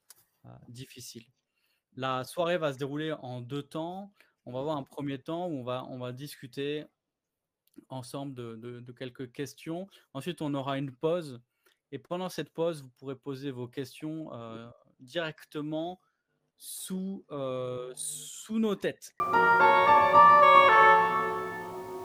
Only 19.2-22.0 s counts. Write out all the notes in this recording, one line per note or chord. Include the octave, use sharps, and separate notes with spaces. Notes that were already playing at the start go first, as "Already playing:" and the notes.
Already playing: D6
A#4 A#5
C#5 A5
D5 A5
D5 A#5
C#5
C#6
A4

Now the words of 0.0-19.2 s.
euh, difficile. La soirée va se dérouler en deux temps. On va avoir un premier temps où on va, discuter ensemble de quelques questions. Ensuite, on aura une pause. Et pendant cette pause, vous pourrez poser vos questions directement sous, euh, sous nos têtes.